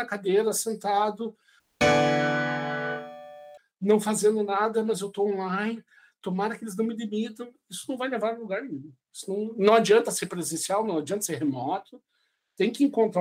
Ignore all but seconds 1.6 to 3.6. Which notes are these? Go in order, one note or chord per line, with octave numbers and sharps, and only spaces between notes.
D3 E3 B3 D5 F#5 G#5